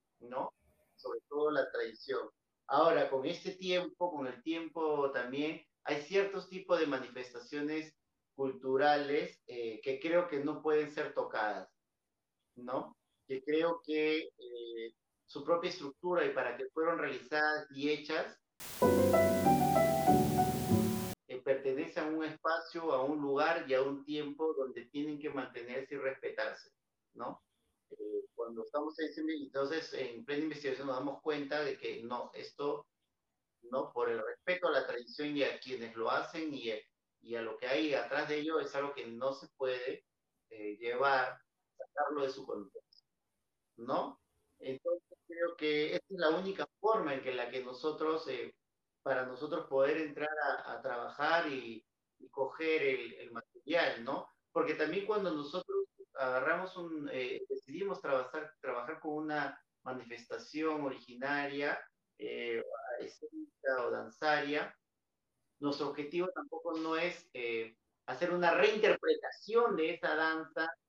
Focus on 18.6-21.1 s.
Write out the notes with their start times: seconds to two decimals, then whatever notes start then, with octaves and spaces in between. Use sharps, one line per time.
18.82 G1 F#2 F#3 B4
18.98 C5
19.13 E5
19.44 E2 D3 F#3 G5
19.60 F#5
19.75 E5
20.06 E1 D2 D3 F#3 F#5
20.38 F#5
20.69 A1 A2 F#3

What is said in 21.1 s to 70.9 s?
eh, pertenece a un espacio, a un lugar y a un tiempo donde tienen que mantenerse y respetarse, ¿no? cuando estamos en, entonces en plena investigación nos damos cuenta de que no, esto ¿no? Por el respeto a la tradición y a quienes lo hacen y, a lo que hay atrás de ello es algo que no se puede eh, llevar, sacarlo de su contexto, ¿no? Entonces creo que es la única forma en que la que nosotros, eh, para nosotros poder entrar a, trabajar y, coger el, material, ¿no? Porque también cuando nosotros agarramos un, eh, decidimos trabajar, trabajar con una manifestación originaria, eh, escénica o danzaria, nuestro objetivo tampoco no es eh, hacer una reinterpretación de esa danza,